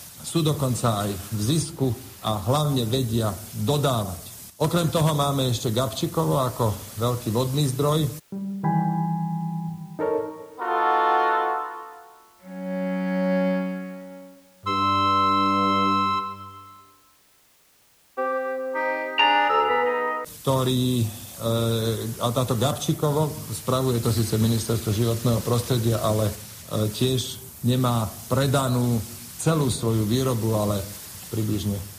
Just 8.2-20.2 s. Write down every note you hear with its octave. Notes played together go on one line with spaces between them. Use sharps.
G3
D#3 E3 G3 G5 G#5 B5
D#4 A4 A#4 C#5
B3 D#4 F4 F#4 A4
F#3 C#4
G2 C6 E6
C4 G4
D#4 G4
D4 G#4 A#5
D2 G#4 E6
B3 B5
D#4 D#5